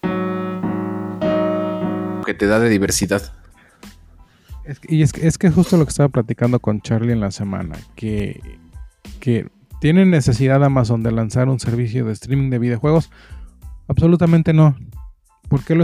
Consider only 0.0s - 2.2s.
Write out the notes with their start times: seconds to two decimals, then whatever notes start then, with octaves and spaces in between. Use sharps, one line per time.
0.03 G#2 F#3
0.63 G#2 F#3
1.21 G#2 F#3 D#4
1.81 G#2 F#3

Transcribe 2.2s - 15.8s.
que te da de diversidad. y es, es que justo lo que estaba platicando con Charlie en la semana, que, que tiene necesidad Amazon de lanzar un servicio de streaming de videojuegos. Absolutamente no. ¿Por qué lo